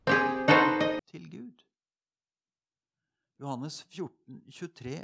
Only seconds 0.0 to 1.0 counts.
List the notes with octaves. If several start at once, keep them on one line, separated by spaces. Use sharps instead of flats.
C4 G4 G#4
D#4 F#4 A4 B4 C5
D#5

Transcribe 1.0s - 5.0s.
til Gud? Johannes 14, 23